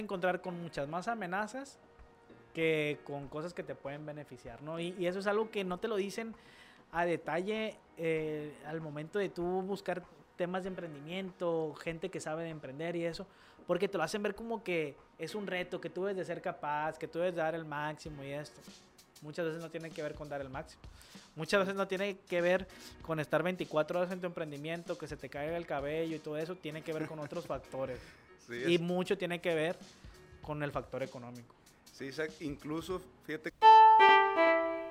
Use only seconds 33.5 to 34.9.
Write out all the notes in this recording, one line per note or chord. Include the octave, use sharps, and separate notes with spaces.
A4
G4
E4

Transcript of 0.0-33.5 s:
encontrar con muchas más amenazas que con cosas que te pueden beneficiar, ¿no? Y, eso es algo que no te lo dicen a detalle eh, al momento de tú buscar temas de emprendimiento, gente que sabe de emprender y eso, porque te lo hacen ver como que es un reto, que tú debes de ser capaz, que tú debes dar el máximo y esto. Muchas veces no tiene que ver con dar el máximo. Muchas veces no tiene que ver con estar 24 horas en tu emprendimiento, que se te caiga el cabello y todo eso. Tiene que ver con otros factores. y mucho tiene que ver con el factor económico. Sí, incluso fíjate